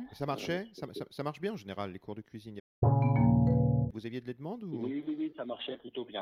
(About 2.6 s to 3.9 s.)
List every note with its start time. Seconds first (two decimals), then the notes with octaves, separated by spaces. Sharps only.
2.83 A#2 C#3
3.02 B3
3.16 D#2 F3 A#3
3.47 B4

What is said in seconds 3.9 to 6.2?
Vous aviez de la demande ou... oui, oui, oui, ça marchait plutôt bien.